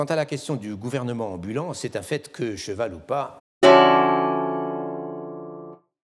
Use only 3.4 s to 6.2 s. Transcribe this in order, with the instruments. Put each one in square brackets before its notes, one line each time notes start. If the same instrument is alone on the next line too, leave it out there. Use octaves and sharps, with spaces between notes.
[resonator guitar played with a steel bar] D3 F3 C#4 E4 F#4